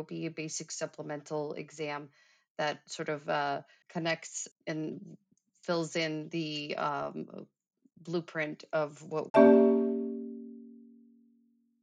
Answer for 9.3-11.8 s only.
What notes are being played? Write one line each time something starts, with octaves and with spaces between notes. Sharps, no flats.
A#3 C#4 G4 D5 E5 A5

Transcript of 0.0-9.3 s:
be a basic supplemental exam that sort of uh, connects and fills in the um, blueprint of what